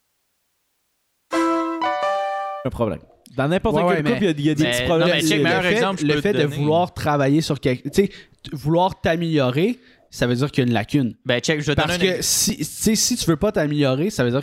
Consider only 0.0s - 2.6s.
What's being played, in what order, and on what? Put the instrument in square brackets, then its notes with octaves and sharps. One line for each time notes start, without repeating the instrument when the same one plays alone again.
[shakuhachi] E4 [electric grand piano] C5 E5 C6
[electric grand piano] D5 F#5 B5
[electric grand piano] D5 [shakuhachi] G5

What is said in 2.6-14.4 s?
a un problème. Dans n'importe Ouais, quel ouais, couple, il y a- il y, a des mais- petits non, problèmes. mais check, le meilleur fait, exemple, je le fait de donner. vouloir travailler sur quelque. Tu sais, vouloir t'améliorer, ça veut dire qu'il y a une lacune. Ben, check, je Parce que si, tu si tu veux pas t'améliorer, ça veut dire